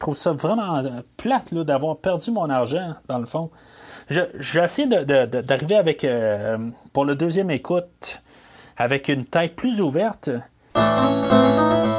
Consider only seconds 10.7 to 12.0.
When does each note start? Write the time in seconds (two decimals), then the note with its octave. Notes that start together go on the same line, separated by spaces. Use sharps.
10.75 A2 E3 A3 D4
10.97 C4
11.02 C#4
11.23 C#4
11.30 A2 E3 A3 C4
11.43 C#4
11.57 D#4
11.71 E4
11.83 A2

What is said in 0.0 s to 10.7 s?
trouve ça vraiment plate là, d'avoir perdu mon argent, dans le fond. J'ai essayé d'arriver avec euh, pour le deuxième écoute avec une tête plus ouverte,